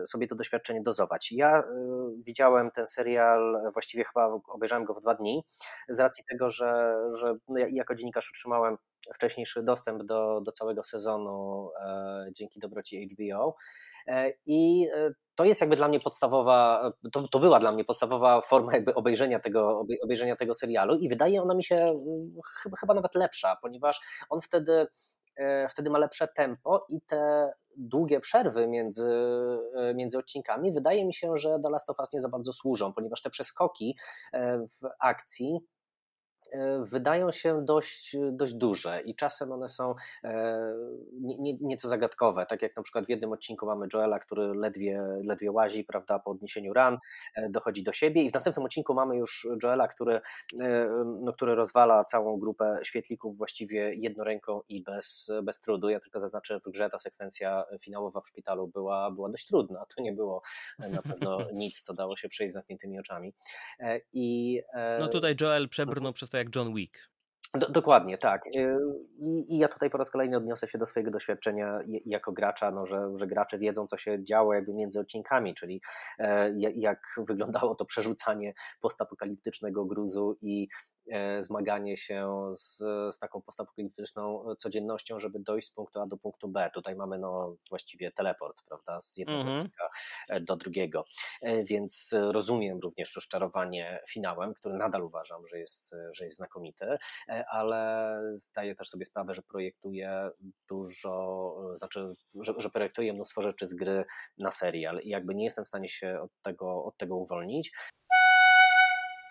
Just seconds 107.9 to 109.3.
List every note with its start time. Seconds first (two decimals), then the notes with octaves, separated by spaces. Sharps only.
108.10 F#5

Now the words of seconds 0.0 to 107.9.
sobie to doświadczenie dozować. Ja y, widziałem ten serial, właściwie chyba obejrzałem go w dwa dni z racji tego, że, że no ja jako dziennikarz otrzymałem wcześniejszy dostęp do, do całego sezonu e, dzięki dobroci HBO. E, I e, to jest jakby dla mnie podstawowa, to, to była dla mnie podstawowa forma jakby obejrzenia tego, obejrzenia tego serialu i wydaje ona mi się mm, chyba, chyba nawet lepsza, ponieważ on wtedy wtedy ma lepsze tempo i te długie przerwy między, e, między odcinkami wydaje mi się, że The Last of Us nie za bardzo służą, ponieważ te przeskoki w akcji E, wydają się dość, dość duże i czasem one są e, nie, nieco zagadkowe, tak jak na przykład w jednym odcinku mamy Joela, który ledwie, ledwie łazi, prawda, po odniesieniu ran, e, dochodzi do siebie i w następnym odcinku mamy już Joela, który, no, który rozwala całą grupę świetlików właściwie jedną ręką i bez, bez trudu. Ja tylko zaznaczę w grze ta sekwencja finałowa w szpitalu była, była dość trudna, to nie było na pewno nic, co dało się przejść z zamkniętymi oczami. I, no tutaj Joel przebrnął przez to jak John Wick. Do, dokładnie, tak. Y, I, I, ja tutaj po raz kolejny odniosę się do swojego doświadczenia jako gracza, no, że, że gracze wiedzą, co się działo jakby między odcinkami, czyli e, jak wyglądało to przerzucanie postapokaliptycznego gruzu i e, zmaganie się z, z taką postapokaliptyczną codziennością, żeby dojść z punktu A do punktu B. Tutaj mamy no, właściwie teleport, prawda, z jednego -hmm. odcinka e, do drugiego. E, więc rozumiem również rozczarowanie finałem, który nadal uważam, że jest, że jest znakomity e, ale zdaję też sobie sprawę, że projektuje dużo, znaczy, że, że projektuje mnóstwo rzeczy z gry na serial i jakby nie jestem w stanie się od tego, od tego uwolnić.